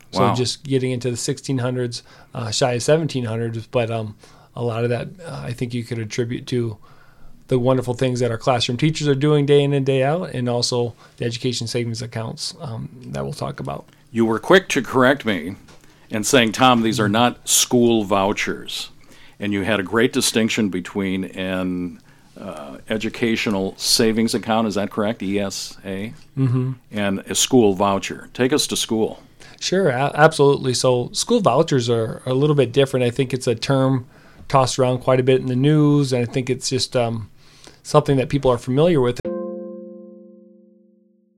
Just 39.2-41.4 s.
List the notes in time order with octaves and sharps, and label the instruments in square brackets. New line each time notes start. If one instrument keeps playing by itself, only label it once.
[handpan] G3 A3 F4 C5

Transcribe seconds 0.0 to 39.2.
So Wow. just getting into the 1600s, uh, shy of 1700s, but um, a lot of that uh, I think you could attribute to the wonderful things that our classroom teachers are doing day in and day out, and also the education savings accounts um, that we'll talk about. You were quick to correct me in saying, Tom, these are not school vouchers. And you had a great distinction between an uh, educational savings account, is that correct? ESA? Mm-hmm. And a school voucher. Take us to school. Sure, a- absolutely. So school vouchers are, are a little bit different. I think it's a term tossed around quite a bit in the news, and I think it's just um, something that people are familiar with.